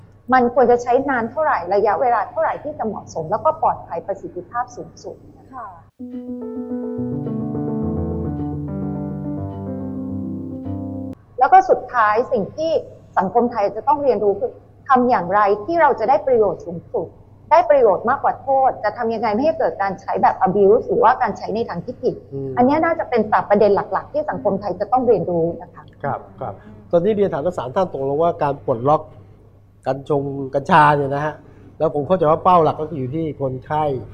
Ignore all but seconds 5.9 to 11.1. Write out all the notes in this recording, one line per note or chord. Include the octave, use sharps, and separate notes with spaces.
B3
B3
B3
A4
B3
B3
A4
B2
D3
A3
D3
D3
A3
E2
E2
A3
D3
D3
D3
G3
D3
D4
D3
D4
G2
G3
C4
C4
C4
G2
E3
G3
C4
G2
C4
C4